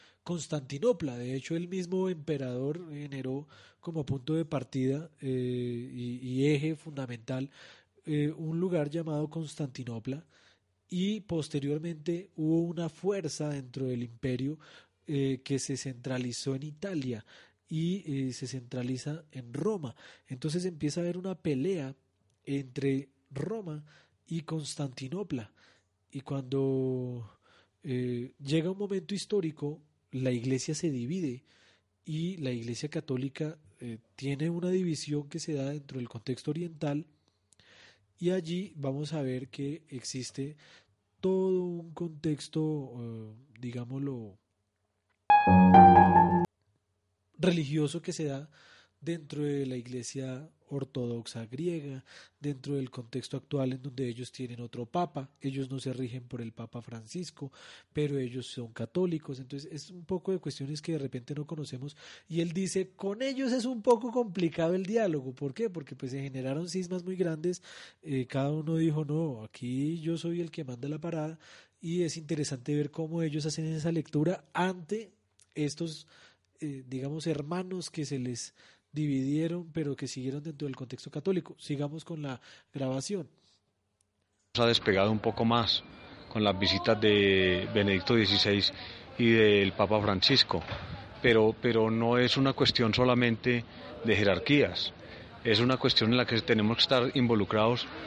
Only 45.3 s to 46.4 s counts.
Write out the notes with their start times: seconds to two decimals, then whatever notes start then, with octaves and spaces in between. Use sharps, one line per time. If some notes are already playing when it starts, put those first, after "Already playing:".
Already playing: G#5
45.47 F#2
45.74 F3 G5
45.96 G#5
46.02 F3
46.16 A5
46.29 F3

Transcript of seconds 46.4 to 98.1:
religioso que se da dentro de la iglesia ortodoxa griega, dentro del contexto actual en donde ellos tienen otro papa, ellos no se rigen por el papa Francisco, pero ellos son católicos, entonces es un poco de cuestiones que de repente no conocemos. Y él dice, con ellos es un poco complicado el diálogo, ¿por qué? Porque pues se generaron cismas muy grandes, eh, cada uno dijo, no, aquí yo soy el que manda la parada y es interesante ver cómo ellos hacen esa lectura ante estos, eh, digamos, hermanos que se les dividieron, pero que siguieron dentro del contexto católico. Sigamos con la grabación. Ha despegado un poco más con las visitas de Benedicto XVI y del Papa Francisco, pero, pero no es una cuestión solamente de jerarquías, es una cuestión en la que tenemos que estar involucrados